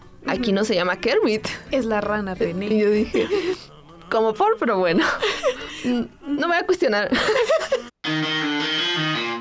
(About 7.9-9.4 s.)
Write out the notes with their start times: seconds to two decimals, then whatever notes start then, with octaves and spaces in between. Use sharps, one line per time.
8.05 D#3
8.23 D#3
8.41 D3
8.60 D#3
8.78 F3
8.96 D#3
9.15 A#2